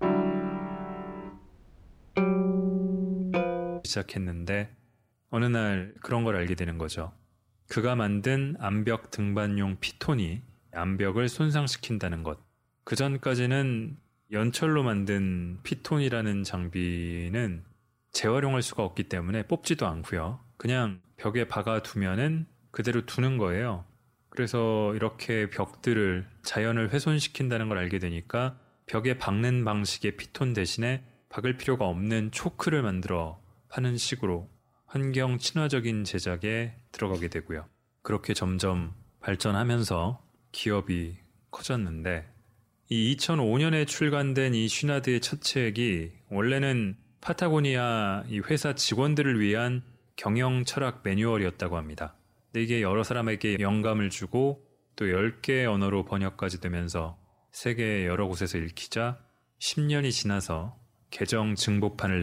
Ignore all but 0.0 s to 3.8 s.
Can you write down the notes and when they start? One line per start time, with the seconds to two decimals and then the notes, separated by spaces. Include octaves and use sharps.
0.01 D3 F#3 G3 E4 F#4
2.17 F#3 G3
3.34 F3 B4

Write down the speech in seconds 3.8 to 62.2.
시작했는데 어느 날 그런 걸 알게 되는 거죠. 그가 만든 암벽 등반용 피톤이 암벽을 손상시킨다는 것. 그 전까지는 연철로 만든 피톤이라는 장비는 재활용할 수가 없기 때문에 뽑지도 않고요. 그냥 벽에 박아 두면은 그대로 두는 거예요. 그래서 이렇게 벽들을 자연을 훼손시킨다는 걸 알게 되니까 벽에 박는 방식의 피톤 대신에 박을 필요가 없는 초크를 만들어 파는 식으로 환경 친화적인 제작에 들어가게 되고요. 그렇게 점점 발전하면서 기업이 커졌는데 이 2005년에 출간된 이 쉬나드의 첫 책이 원래는 파타고니아 이 회사 직원들을 위한 경영 철학 매뉴얼이었다고 합니다. 근데 이게 여러 사람에게 영감을 주고 또 10개의 언어로 번역까지 되면서 세계 여러 곳에서 읽히자 10년이 지나서 개정 증보판을